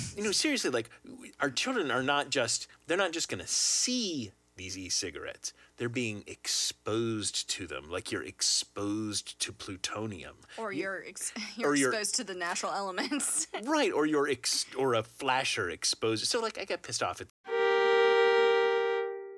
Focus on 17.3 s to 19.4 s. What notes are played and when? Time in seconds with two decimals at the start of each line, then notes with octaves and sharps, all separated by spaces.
17.50 G4 A#4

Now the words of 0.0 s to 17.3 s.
you know seriously like our children are not just they're not just going to see these e-cigarettes. They're being exposed to them like you're exposed to plutonium. Or You- you're ex- you're or you're- exposed to the natural elements. right or you're ex- or a flasher exposed so like i got pissed off at